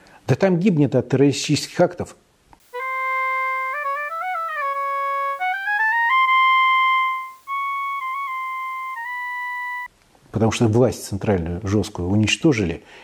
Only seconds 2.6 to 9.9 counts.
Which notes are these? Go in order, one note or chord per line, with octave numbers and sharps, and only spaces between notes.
B4
C5
D5
C#5
D5
E5
F#5
E5
D#5
D5
C#5
C#5
F#5
G5
G#5
A5
A#5
C6
C6
C#6
C6
C#6
C6
A#5
B5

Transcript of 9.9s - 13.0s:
потому что власть центральную жесткую уничтожили